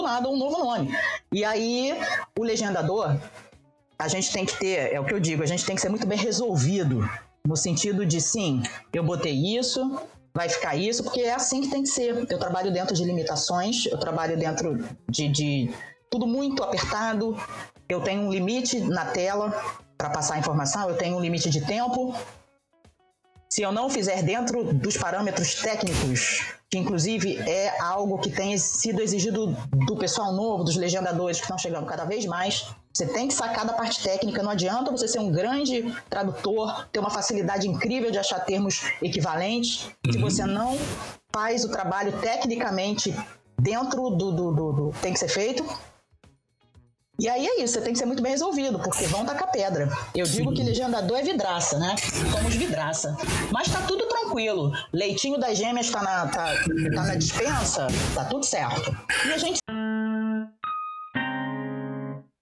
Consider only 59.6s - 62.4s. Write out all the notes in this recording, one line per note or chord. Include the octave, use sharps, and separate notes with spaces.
A3
D#6
C#3 G#3 C4 G5 A#5